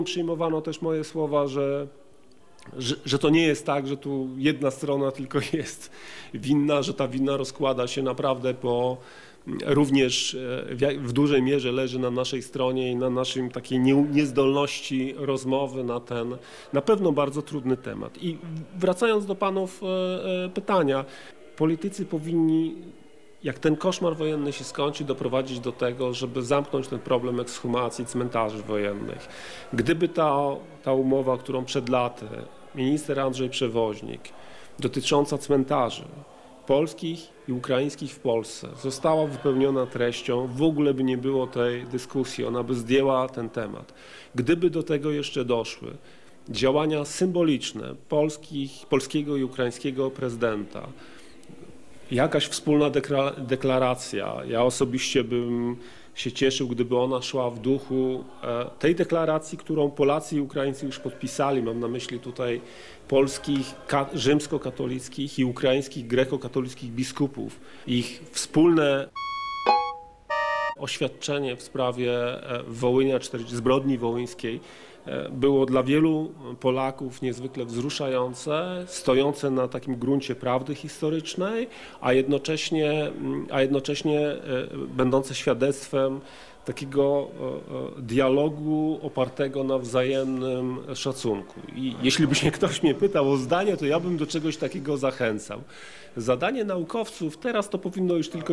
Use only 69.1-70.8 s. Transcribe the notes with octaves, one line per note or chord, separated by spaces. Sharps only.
C#6
B4 G#5
D5 D#5 A#5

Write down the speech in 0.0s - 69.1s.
przyjmowano też moje słowa, że że, że, to nie jest tak, że tu jedna strona tylko jest winna, że ta wina rozkłada się naprawdę po również e, w, dużej mierze leży na naszej stronie i na naszej takiej nie, niezdolności rozmowy na ten na pewno bardzo trudny temat. I wracając do panów e, e, pytania, politycy powinni jak ten koszmar wojenny się skończy, doprowadzić do tego, żeby zamknąć ten problem ekshumacji cmentarzy wojennych. Gdyby ta, ta umowa, którą przed laty minister Andrzej Przewoźnik, dotycząca cmentarzy polskich i ukraińskich w Polsce została wypełniona treścią, w ogóle by nie było tej dyskusji, ona by zdjęła ten temat. Gdyby do tego jeszcze doszły działania symboliczne polskich, polskiego i ukraińskiego prezydenta, jakaś wspólna deklaracja. Ja osobiście bym się cieszył, gdyby ona szła w duchu e, tej deklaracji, którą Polacy i Ukraińcy już podpisali. Mam na myśli tutaj polskich rzymskokatolickich i ukraińskich grekokatolickich biskupów. Ich wspólne